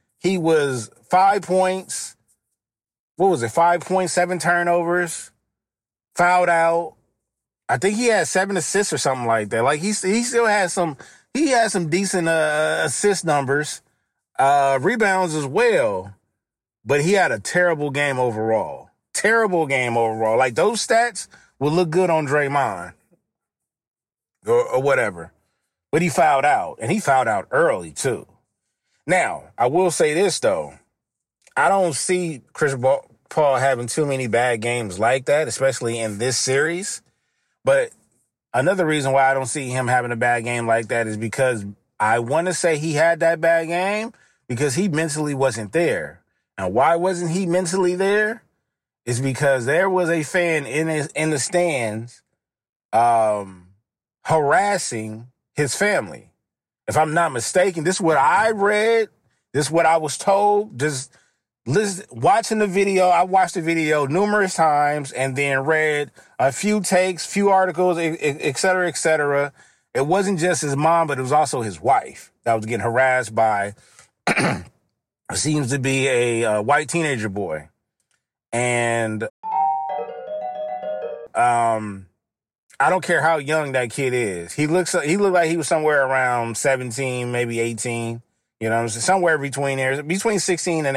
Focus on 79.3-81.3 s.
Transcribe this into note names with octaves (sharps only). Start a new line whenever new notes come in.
A5
G5 A#5
D5 F#5
A#4
C5
D#5
F#5
D#5
F#5
C5 D#5
A#4 D5